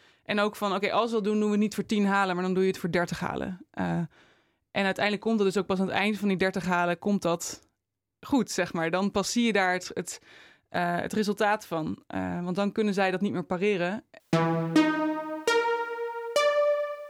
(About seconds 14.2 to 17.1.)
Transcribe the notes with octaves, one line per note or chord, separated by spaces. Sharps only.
E3
D#4
A#4
D5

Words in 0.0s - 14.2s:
En ook van, oké, als we het doen, doen we het niet voor 10 halen, maar dan doe je het voor 30 halen. Uh, en uiteindelijk komt het dus ook pas aan het eind van die 30 halen, komt dat goed, zeg maar. Dan pas zie je daar het, het, uh, het resultaat van. Uh, want dan kunnen zij dat niet meer pareren